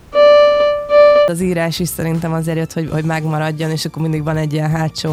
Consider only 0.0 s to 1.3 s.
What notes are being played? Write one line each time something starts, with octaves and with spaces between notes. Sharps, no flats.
D5
D5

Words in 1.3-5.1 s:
az írás is szerintem azért jött, hogy, hogy megmaradjon, és akkor mindig van egy ilyen hátsó